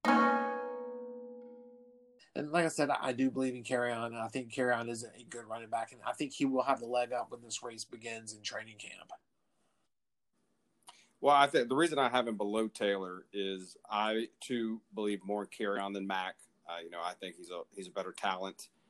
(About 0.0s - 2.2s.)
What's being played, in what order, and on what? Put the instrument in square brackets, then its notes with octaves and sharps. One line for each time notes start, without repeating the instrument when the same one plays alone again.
[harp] A#3 B3 G#5 [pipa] C#4 D#4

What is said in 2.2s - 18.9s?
And like I said, I, I do believe in Kerryon. I think Kerryon is a good running back, and I think he will have the leg up when this race begins in training camp. Well, I think the reason I have him below Taylor is I too believe more in Kerryon than Mack. Uh, you know, I think he's a he's a better talent,